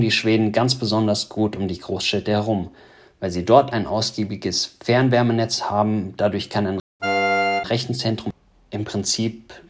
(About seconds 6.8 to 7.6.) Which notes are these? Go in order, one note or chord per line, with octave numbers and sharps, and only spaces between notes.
G2 F5 F6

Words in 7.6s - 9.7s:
Rechenzentrum im Prinzip